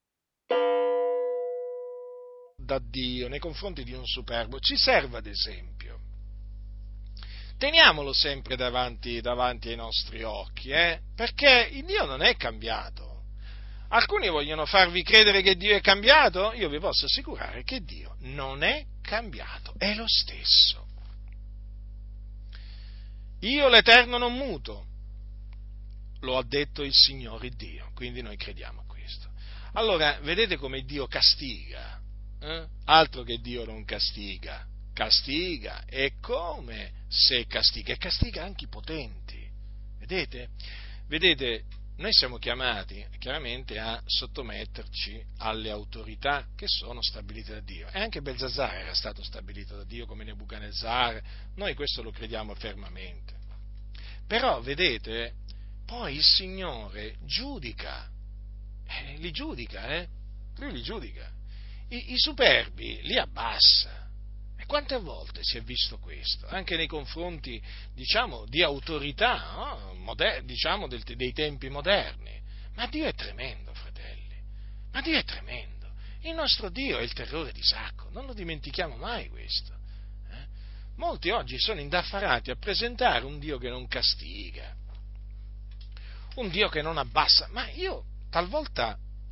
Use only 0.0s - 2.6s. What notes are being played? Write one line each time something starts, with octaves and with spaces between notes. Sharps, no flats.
B4 F5